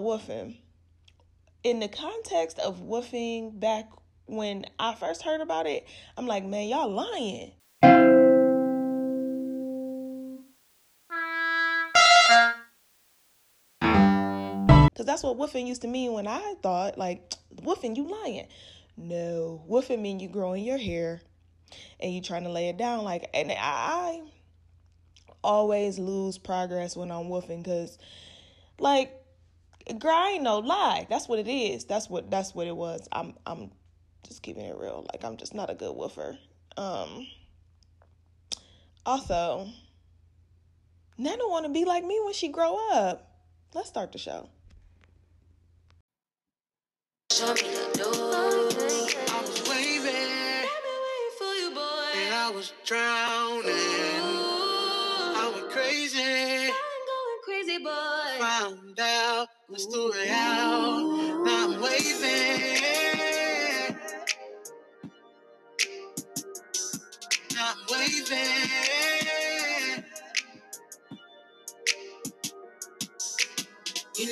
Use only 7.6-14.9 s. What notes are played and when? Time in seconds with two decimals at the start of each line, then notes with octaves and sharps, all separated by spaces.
7.83 C4 E4 F5
11.11 E4
11.95 E5 F5
12.29 A#3
13.82 E2 A2
13.94 G2 G3
14.69 B1 D3 E5 B5